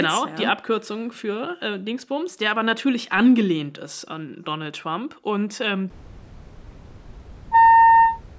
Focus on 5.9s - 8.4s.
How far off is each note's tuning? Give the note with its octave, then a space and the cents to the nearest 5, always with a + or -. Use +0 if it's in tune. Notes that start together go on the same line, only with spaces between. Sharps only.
A#5 -35